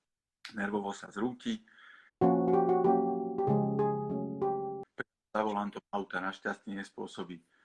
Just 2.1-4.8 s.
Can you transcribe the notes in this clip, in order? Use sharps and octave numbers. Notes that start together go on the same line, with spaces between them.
F3 A#3 C#4 F#4
F#4
G4
F#4
F#3 A#3 C#4 G4
G4
C#3 F3 G#3 C#4 G#4
G#4
F#3 A3 C#4
G4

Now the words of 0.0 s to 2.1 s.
Nervovo sa zrúti,